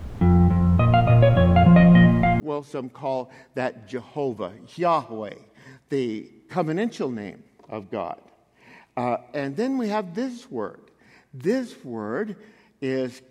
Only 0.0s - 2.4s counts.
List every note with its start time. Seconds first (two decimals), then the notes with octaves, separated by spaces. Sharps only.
0.21 F2
0.50 F2
0.79 A#2 D#5
0.94 F5
1.07 A#2 D#5
1.22 C#5
1.36 F2 C#5
1.56 F5
1.66 F3
1.76 D#5
1.94 A#2 D#5
2.23 A#2 F5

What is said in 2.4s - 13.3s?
well, some call that Jehovah, Yahweh, the covenantal name of God. Uh, and then we have this word. This word is